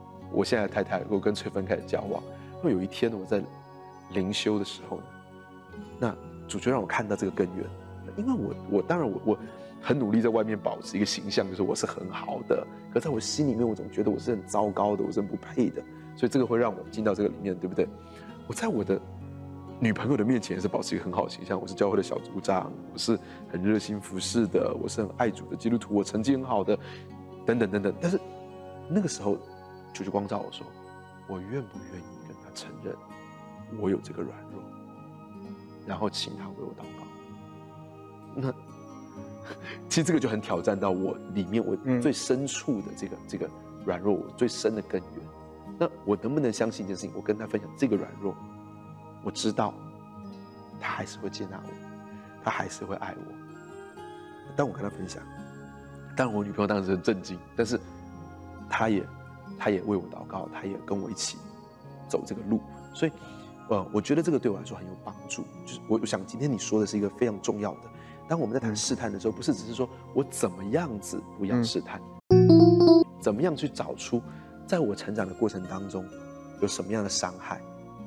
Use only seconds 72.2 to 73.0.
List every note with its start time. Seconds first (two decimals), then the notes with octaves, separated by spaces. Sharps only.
72.31 A#2 F3 F#4
72.49 E4
72.60 F4
72.80 F4
72.87 E4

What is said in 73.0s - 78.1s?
怎么样去找出在我成长的过程当中有什么样的伤害。